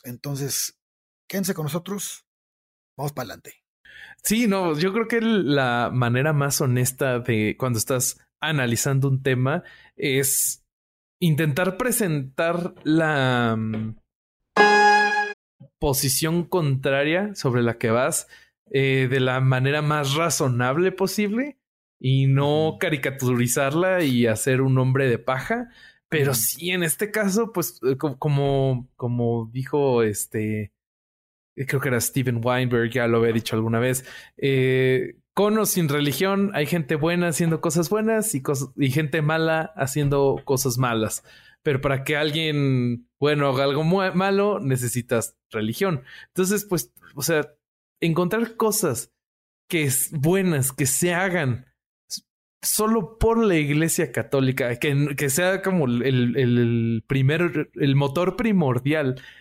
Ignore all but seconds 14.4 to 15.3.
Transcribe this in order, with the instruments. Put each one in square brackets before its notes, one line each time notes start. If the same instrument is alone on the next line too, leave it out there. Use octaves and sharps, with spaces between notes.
[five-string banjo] G#3 G#4 [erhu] G#5